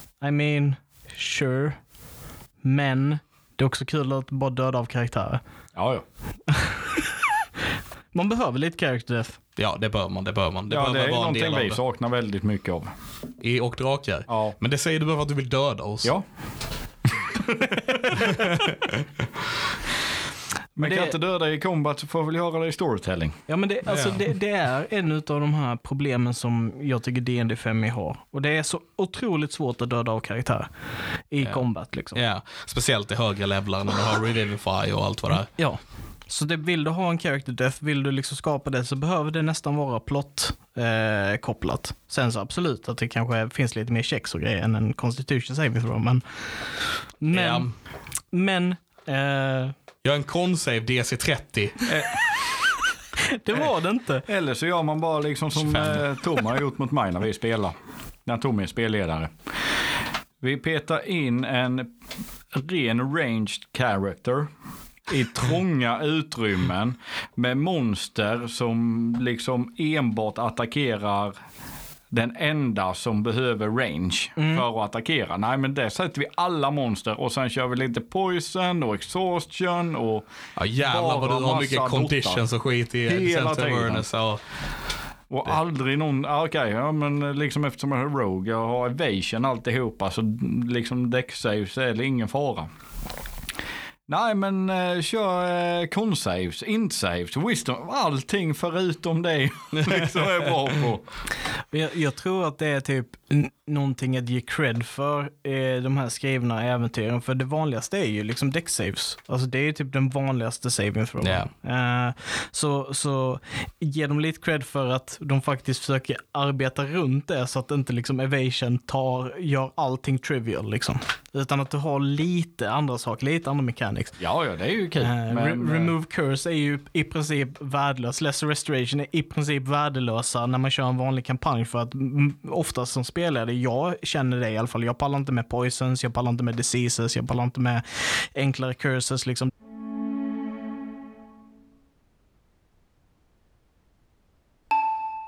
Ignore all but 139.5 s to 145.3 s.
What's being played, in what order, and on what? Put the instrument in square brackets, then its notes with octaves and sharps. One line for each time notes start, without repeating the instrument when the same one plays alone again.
[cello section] A3 C#4
[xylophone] A5